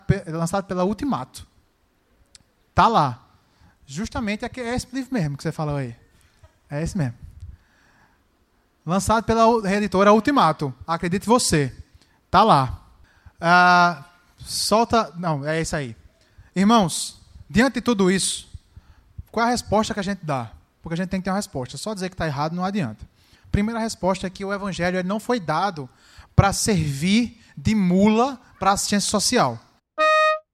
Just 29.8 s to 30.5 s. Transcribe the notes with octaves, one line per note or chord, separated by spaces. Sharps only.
D#5